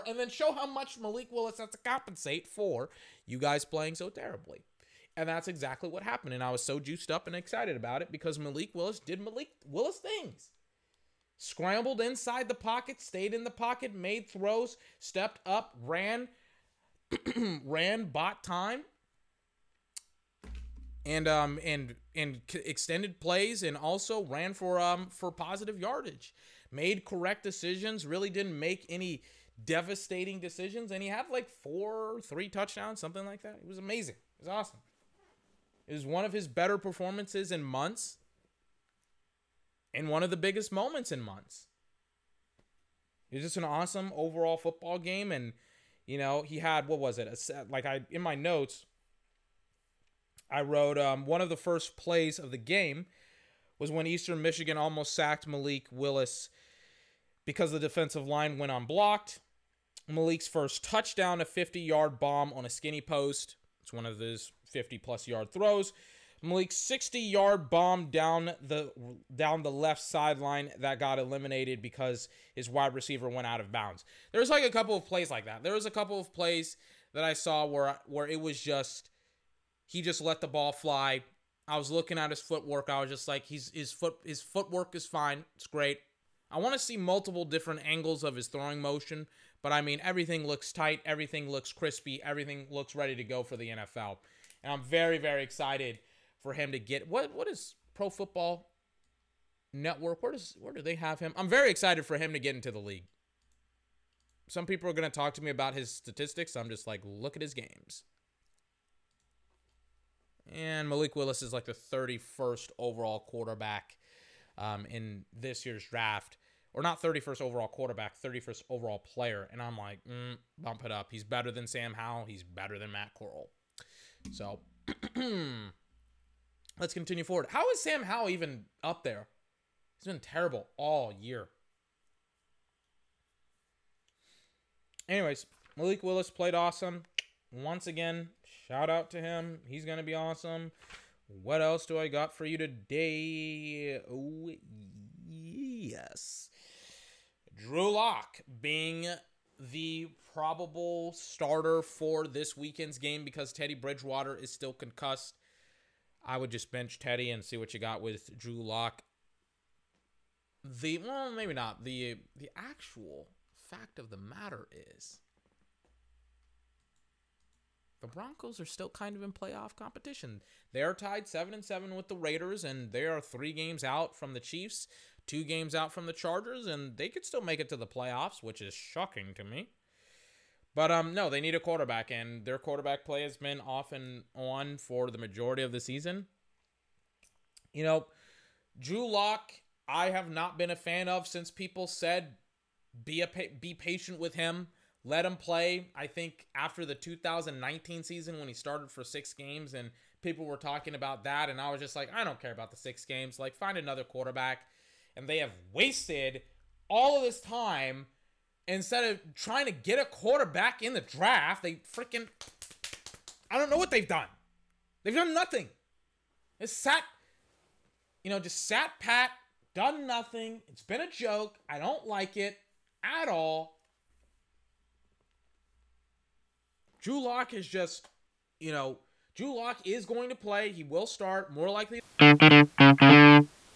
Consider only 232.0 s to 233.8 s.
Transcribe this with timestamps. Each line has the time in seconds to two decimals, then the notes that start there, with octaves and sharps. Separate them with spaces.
232.21 D3
232.42 D#3
232.51 D3
232.80 C#3
233.02 C#3
233.10 D3